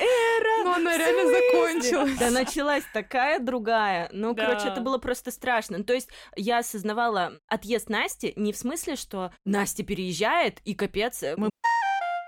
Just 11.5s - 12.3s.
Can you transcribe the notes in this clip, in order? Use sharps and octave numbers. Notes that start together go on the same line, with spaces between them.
A#5
G5
F5